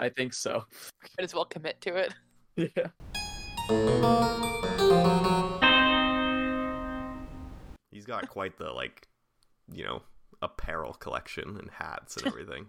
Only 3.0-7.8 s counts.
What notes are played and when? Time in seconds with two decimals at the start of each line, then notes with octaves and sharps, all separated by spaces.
3.15 G#5
3.57 A#5
3.69 A2
3.87 B2
4.03 A#3
4.22 A#4
4.43 D6
4.63 F#2
4.79 G4
4.90 F3
5.05 F#3
5.24 F#3
5.61 C4 D#4 C5